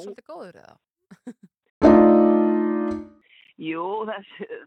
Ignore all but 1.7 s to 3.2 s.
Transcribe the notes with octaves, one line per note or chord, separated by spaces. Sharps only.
A3 D4 D#4 F4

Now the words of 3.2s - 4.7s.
Jú, þess,